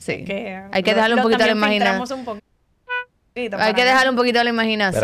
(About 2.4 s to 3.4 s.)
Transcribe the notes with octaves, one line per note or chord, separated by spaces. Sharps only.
B4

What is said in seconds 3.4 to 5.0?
Hay que dejarle un poquito a la imaginación.